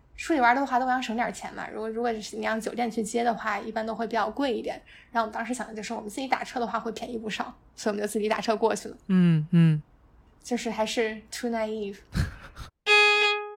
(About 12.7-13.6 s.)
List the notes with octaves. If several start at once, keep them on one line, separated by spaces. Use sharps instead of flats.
G#4